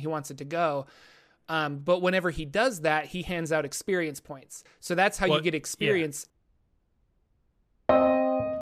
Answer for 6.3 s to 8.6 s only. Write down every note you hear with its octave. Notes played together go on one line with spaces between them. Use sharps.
C4 D#5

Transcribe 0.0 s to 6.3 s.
he wants it to go. Um, but whenever he does that, he hands out experience points. So that's how Well, you get experience.